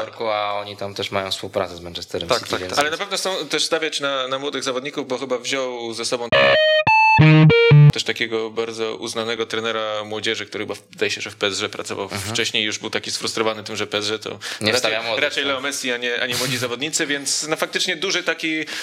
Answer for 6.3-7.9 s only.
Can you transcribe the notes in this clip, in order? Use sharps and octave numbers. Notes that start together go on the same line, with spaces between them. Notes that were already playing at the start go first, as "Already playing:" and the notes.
C#5 D#5
D#5
A5
D#3 D#4
A#4
D3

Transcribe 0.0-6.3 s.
Jorku, a oni tam też mają współpracę z Manchesterem Tak, City, tak, więc tak. Ale na pewno chcą też stawiać na, na młodych zawodników, bo chyba wziął ze sobą